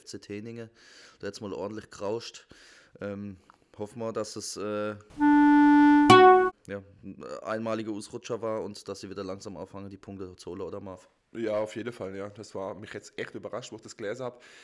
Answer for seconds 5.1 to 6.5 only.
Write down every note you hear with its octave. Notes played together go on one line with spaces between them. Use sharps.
D4
F#4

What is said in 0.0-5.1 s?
FC Teningen. Da hat es mal ordentlich gerauscht. Ähm, hoffen wir, dass es äh,